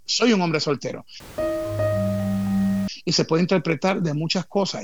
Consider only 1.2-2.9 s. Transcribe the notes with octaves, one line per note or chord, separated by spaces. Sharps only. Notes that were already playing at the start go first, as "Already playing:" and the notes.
E4 D#5
G#2
D#5
G3
G3
G3